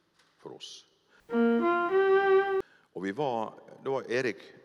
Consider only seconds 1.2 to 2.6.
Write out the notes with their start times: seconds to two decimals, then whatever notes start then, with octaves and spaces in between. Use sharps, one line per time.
1.31 A#3
1.62 F4
1.92 G4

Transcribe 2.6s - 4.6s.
Og vi var, Det var Erik